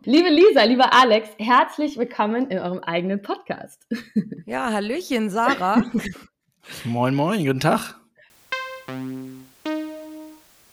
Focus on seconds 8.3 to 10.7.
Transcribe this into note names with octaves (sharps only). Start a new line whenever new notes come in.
C5
C3
D#4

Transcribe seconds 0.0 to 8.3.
Liebe Lisa, lieber Alex, herzlich willkommen in eurem eigenen Podcast. Ja, Hallöchen, Sarah. Moin, moin, guten Tag.